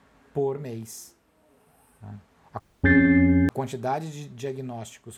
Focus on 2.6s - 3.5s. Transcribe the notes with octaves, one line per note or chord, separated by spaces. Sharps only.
F2 C#4 G#4 G6 A6 C7